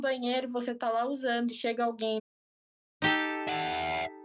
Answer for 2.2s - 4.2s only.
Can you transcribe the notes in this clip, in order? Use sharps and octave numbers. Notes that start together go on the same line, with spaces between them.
D#4 G4 A4
E5 F#5